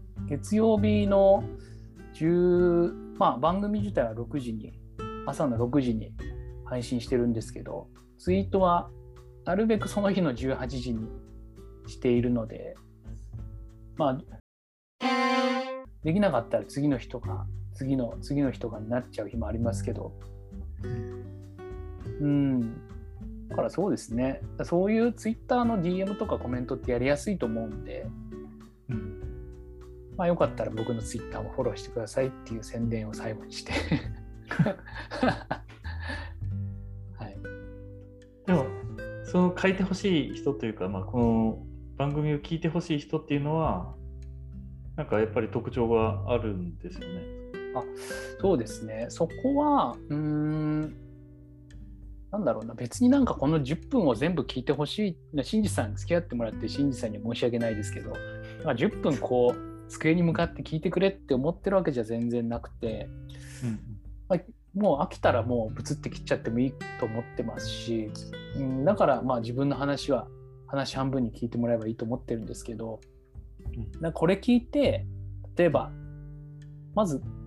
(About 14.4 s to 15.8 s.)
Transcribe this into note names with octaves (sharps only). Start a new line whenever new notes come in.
B3 C4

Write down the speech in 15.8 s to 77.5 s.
できなかったら次の日とか、次の次の日とかになっちゃう日もありますけど、うん、だからそうですね、そういうツイッターの DM とかコメントってやりやすいと思うんで、うん、まあ、よかったら僕のツイッターもフォローしてくださいっていう宣伝を最後にしてはい。でも、その書いてほしい人というか、まあ、この番組を聞いてほしい人っていうのは、なんかやっぱり特徴があるんですよね。あそうですね。そこは、うん、なんだろうな、別になんかこの10分を全部聞いてほしい、新次さん付き合ってもらって、新次さんには申し訳ないですけど、まあ、10分こう、机に向かって聞いてくれって思ってるわけじゃ全然なくて、うんまあ、もう飽きたらもうブツって切っちゃってもいいと思ってますし、うん、だからまあ自分の話は話半分に聞いてもらえばいいと思ってるんですけど、うん、これ聞いて例えばまず